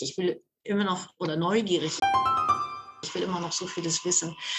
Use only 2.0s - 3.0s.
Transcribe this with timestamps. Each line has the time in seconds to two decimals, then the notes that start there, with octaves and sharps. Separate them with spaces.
2.02 G5
2.14 C6
2.25 E6
2.37 D#6
2.49 D6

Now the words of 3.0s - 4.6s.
Ich will immer noch so vieles wissen.